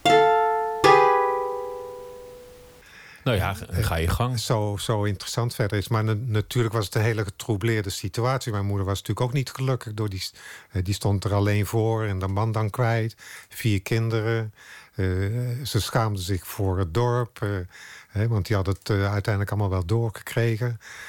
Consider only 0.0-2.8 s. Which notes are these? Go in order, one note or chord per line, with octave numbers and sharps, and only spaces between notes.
A4 F5
G4 G#4 B4 G#5